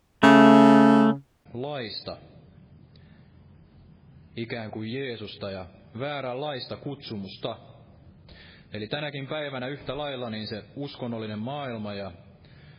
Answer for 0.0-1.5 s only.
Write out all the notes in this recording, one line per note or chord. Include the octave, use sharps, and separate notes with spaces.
C#3 A3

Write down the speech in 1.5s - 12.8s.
laista ikään kuin Jeesusta ja vääränlaista kutsumusta. Eli tänäkin päivänä yhtä lailla niin se uskonnollinen maailma ja